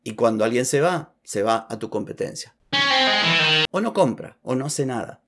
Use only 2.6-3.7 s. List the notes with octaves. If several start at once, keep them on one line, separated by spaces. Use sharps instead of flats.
C#4
C4
G#3
E3
D#3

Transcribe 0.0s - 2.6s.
Y cuando alguien se va, se va a tu competencia.